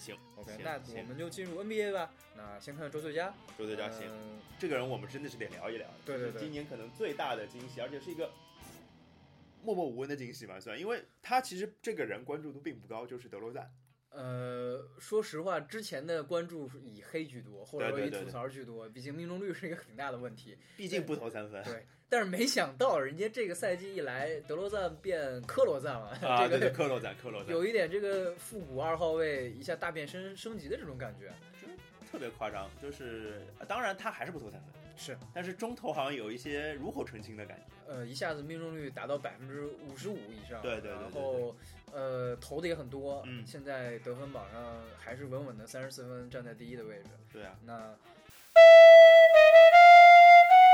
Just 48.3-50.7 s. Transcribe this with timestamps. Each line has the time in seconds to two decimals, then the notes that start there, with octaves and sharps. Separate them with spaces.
48.56 E5
49.34 D#5
49.53 E5
49.72 F5
50.49 F#5